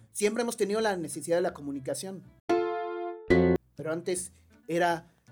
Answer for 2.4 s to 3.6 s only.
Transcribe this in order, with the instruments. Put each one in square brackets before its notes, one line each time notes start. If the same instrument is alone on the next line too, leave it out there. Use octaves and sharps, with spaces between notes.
[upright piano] F4 [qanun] A4
[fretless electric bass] F2 [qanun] F3 F#3 F#4 [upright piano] B6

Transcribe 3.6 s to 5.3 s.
pero antes era,